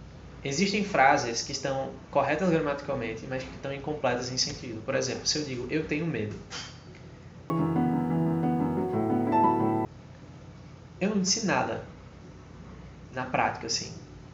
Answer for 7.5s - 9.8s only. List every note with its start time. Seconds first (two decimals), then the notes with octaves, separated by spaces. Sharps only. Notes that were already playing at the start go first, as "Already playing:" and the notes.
Already playing: C#3 E3 C#6
7.59 F#2
7.76 B3
7.93 F#2
8.10 E3
8.26 F#2
8.43 B3
8.60 F#2
8.77 F#3
8.93 A2
9.10 B3
9.27 E4
9.32 A5
9.43 F#3 B5
9.60 A2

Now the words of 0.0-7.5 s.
Existem frases que estão corretas gramaticalmente, mas que estão incompletas em sentido. Por exemplo, se eu digo eu tenho medo,